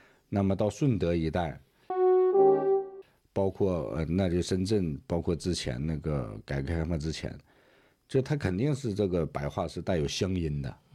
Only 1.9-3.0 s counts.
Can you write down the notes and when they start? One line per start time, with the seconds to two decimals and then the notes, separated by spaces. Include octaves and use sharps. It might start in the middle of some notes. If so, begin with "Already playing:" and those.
Already playing: F#4
2.33 D#3 G#3 C#4 G4